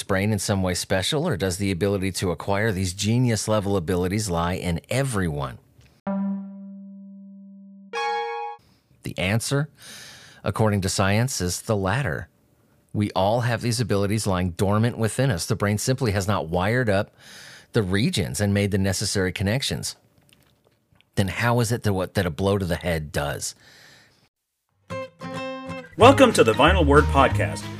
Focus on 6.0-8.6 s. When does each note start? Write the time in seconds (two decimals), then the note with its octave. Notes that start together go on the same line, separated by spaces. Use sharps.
6.07 G3
7.93 A#4 G#5 C#6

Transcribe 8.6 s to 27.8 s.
The answer, according to science, is the latter. We all have these abilities lying dormant within us. The brain simply has not wired up the regions and made the necessary connections. Then how is it that what that a blow to the head does? Welcome to the Vinyl Word Podcast